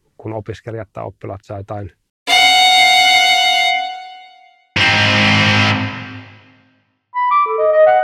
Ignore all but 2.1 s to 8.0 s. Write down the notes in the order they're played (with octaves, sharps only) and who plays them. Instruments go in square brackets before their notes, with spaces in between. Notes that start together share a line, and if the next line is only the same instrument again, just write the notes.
[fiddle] F5 F#5
[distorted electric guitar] G#2 C4
[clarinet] B5
D6
A4
D#5
D#5
F#5